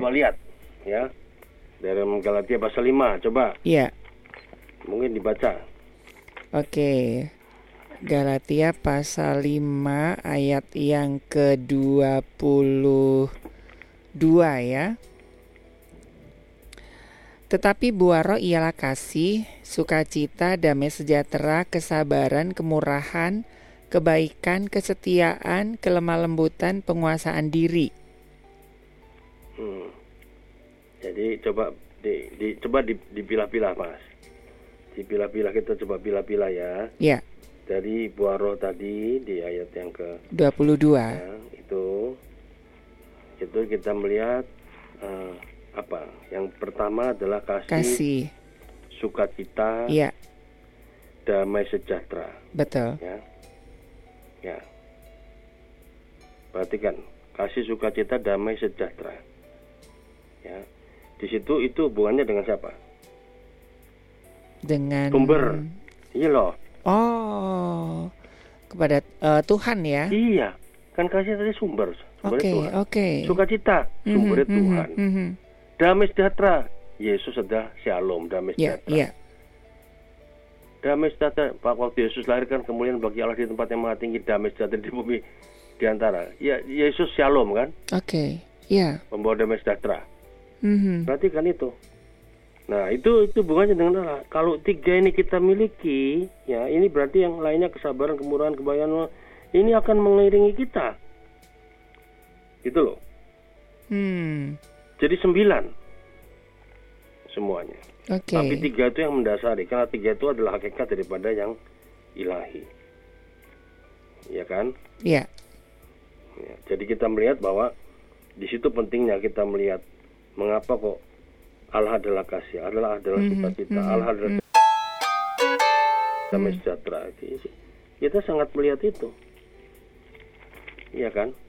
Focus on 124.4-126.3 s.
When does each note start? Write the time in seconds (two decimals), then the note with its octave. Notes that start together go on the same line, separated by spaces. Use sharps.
124.54 E5 G#5 A5
125.01 F5 G5 C#6 D#6
125.38 C#4 B4 C#5
125.59 G#4 A4 C5 D5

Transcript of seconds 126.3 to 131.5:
damai sejahtera. Jadi, Kita sangat melihat itu, iya kan?